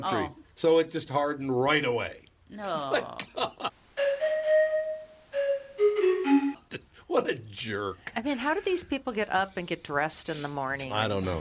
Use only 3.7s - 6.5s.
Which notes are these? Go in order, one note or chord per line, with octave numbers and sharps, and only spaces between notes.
C#5
D#5
D#5
C#5
G#4
G#4
F#4
C#4